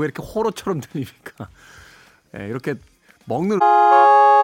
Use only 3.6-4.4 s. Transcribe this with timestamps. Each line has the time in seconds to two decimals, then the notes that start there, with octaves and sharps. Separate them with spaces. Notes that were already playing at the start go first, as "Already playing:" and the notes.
Already playing: F4 G#4
3.91 C#5